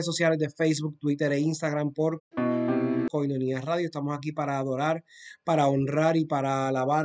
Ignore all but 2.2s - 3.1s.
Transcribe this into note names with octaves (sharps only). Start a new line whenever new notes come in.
B2 E4
C3